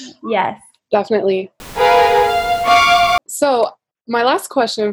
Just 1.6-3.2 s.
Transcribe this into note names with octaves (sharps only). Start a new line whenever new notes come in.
G#4 A#4 B4 F5
F5
F5 C#6 D6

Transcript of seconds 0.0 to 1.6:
Yes, definitely.